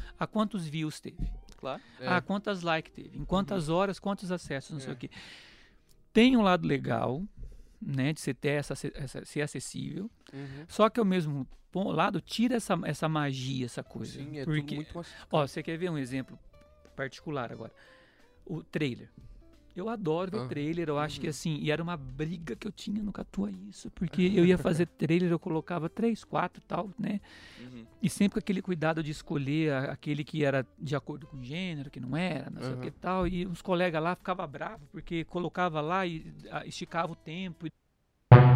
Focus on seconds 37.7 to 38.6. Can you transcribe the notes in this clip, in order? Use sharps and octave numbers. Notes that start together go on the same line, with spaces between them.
B2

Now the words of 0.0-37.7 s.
A quantos views teve? Claro. É. Ah, quantas likes teve? Em quantas horas, quantos acessos, não sei É. o quê. Tem um lado legal, né, de você ter essa, essa ser acessível, Uhum. só que ao mesmo lado tira essa, essa magia, essa coisa. Sim, é tudo porque, muito massificado. ó, você quer ver um exemplo particular agora? O trailer. Eu adoro ver Aham. trailer, eu Uhum. acho que assim, e era uma briga que eu tinha no Catua isso, porque eu ia fazer trailer, eu colocava três, quatro e tal, né? Uhum. E sempre com aquele cuidado de escolher a- aquele que era de acordo com o gênero, que não era, não sei o que tal. E os colegas lá ficavam bravos, porque colocava lá e ah, esticava o tempo, e